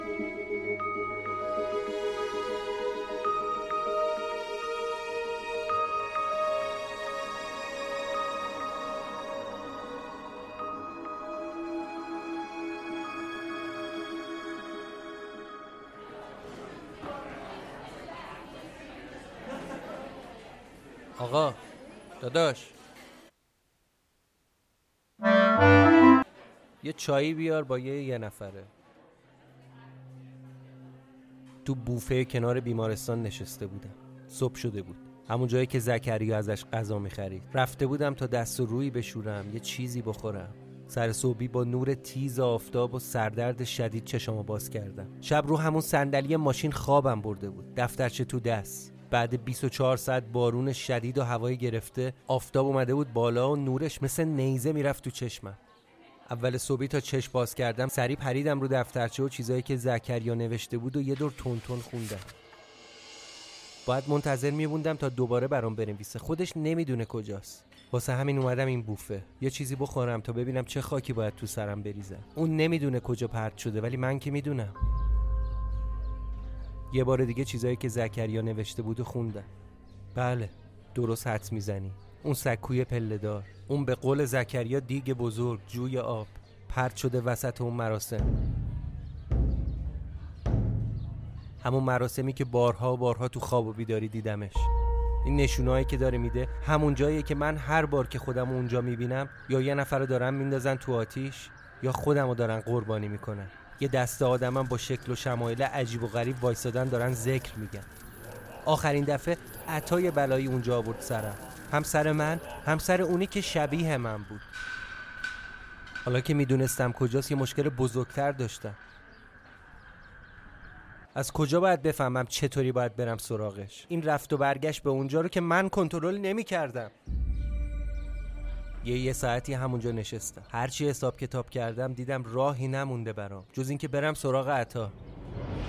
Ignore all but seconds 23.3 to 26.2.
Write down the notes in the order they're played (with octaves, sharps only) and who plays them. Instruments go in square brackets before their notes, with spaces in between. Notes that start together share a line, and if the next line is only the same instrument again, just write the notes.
[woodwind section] G3 [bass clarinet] A3
[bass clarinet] G2 [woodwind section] D4
[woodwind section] E4 E5
[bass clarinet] C4